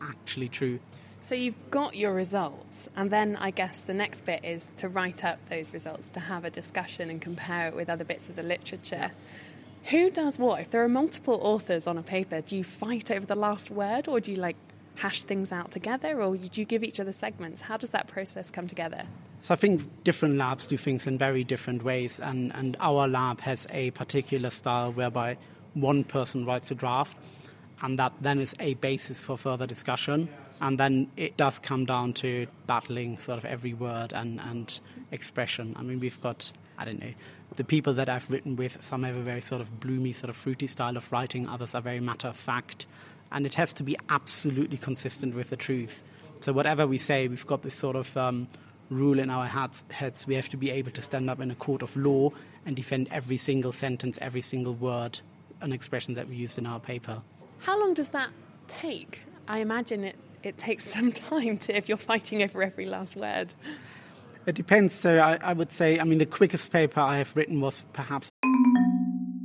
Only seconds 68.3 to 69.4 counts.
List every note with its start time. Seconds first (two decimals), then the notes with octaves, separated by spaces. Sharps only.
68.43 C4
68.54 B3
68.65 B3
68.75 F#3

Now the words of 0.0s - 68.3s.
actually true. So you've got your results, and then I guess the next bit is to write up those results, to have a discussion and compare it with other bits of the literature. Who does what? If there are multiple authors on a paper, do you fight over the last word, or do you like hash things out together, or do you give each other segments? How does that process come together? So I think different labs do things in very different ways, and, and our lab has a particular style whereby one person writes a draft, and that then is a basis for further discussion. And then it does come down to battling sort of every word and, and expression. I mean, we've got, I don't know, the people that I've written with, some have a very sort of bloomy, sort of fruity style of writing, others are very matter of fact. And it has to be absolutely consistent with the truth. So whatever we say, we've got this sort of um, rule in our heads, heads. We have to be able to stand up in a court of law and defend every single sentence, every single word, an expression that we used in our paper. How long does that take? I imagine it, it takes some time to, if you're fighting over every last word. It depends. So I, I, would say, I mean, the quickest paper I have written was perhaps